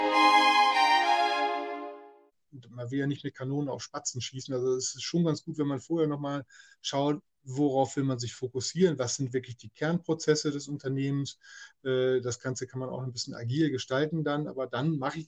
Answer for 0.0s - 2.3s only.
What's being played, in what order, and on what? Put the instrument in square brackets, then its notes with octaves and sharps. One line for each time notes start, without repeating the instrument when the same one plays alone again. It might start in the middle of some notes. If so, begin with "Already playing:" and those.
Already playing: [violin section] C4 D#4 G#4
G#5 C6
D4 F4 G#4 G5 A#5
F5 G#5